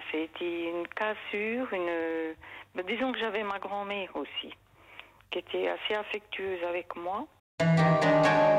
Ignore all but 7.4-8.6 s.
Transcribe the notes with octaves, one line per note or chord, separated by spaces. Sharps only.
E3
D#3 G4
D#3 G#3 D4
G#3 F#4 C#5 G5 A5